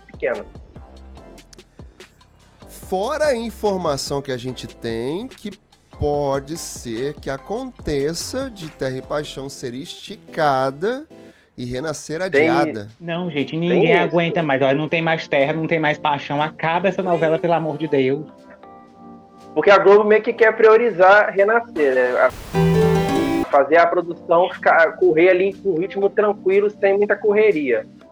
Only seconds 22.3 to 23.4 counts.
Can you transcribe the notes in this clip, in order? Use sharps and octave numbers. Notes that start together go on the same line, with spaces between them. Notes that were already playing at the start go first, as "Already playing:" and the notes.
E2 G4 B4
A4 C#5
G3
G4 B4
C#4
E4